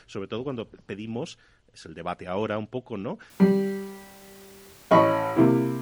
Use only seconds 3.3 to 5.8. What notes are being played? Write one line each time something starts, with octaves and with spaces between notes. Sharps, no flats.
G3
A1 C#4 D#5 B5 C#6
C3 A#3 E4